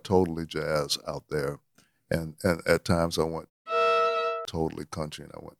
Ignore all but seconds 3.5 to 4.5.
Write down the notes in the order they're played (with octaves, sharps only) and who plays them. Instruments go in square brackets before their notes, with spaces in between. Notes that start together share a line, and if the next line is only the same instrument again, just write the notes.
[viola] A#4 E5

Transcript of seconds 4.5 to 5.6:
totally country and I went